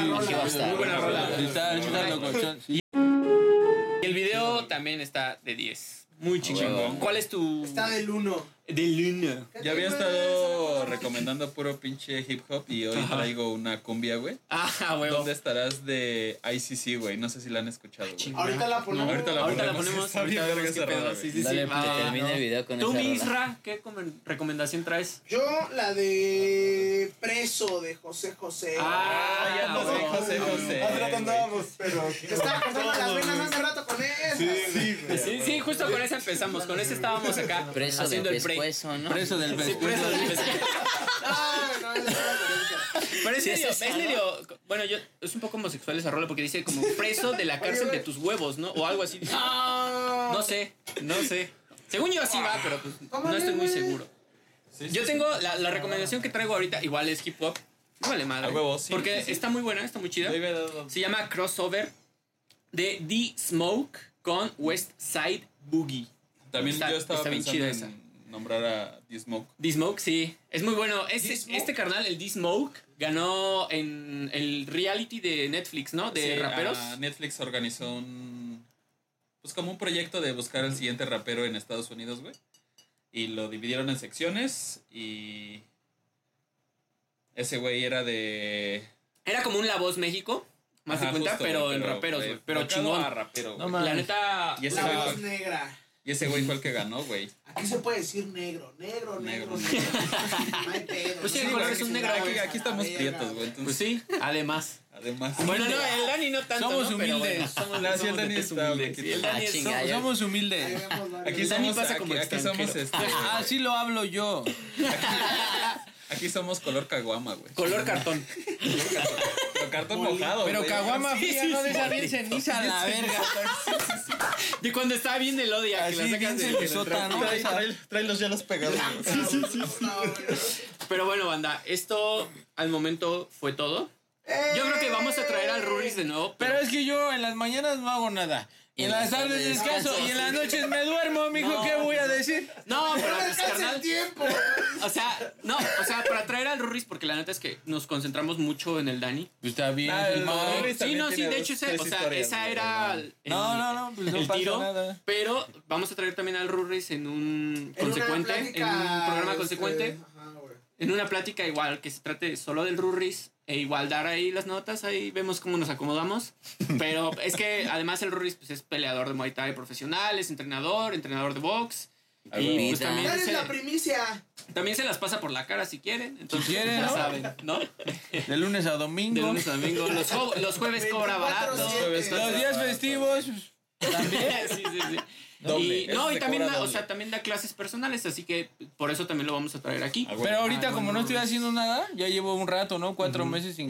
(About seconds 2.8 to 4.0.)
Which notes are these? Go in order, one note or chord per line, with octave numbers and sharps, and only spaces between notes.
C#4
G#4
A4